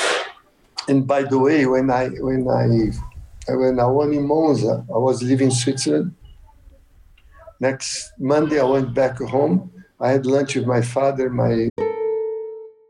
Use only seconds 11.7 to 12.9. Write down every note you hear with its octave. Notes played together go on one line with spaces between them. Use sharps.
A4 A#4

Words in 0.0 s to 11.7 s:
And by the way, when I when I when I won in Monza, I was living in Switzerland Next Monday, I went back home. I had lunch with my father, my,